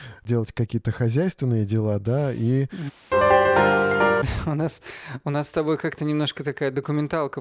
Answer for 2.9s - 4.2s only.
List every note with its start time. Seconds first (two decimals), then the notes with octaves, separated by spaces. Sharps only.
3.12 G2 G3 C5
3.21 D5
3.30 G4 C5
3.45 C5
3.56 G2 D3 G3 F4 A#4
3.91 F5
4.00 A#2 G3 A#4 D5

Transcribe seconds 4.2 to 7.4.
У нас, у нас с тобой как-то немножко такая документалка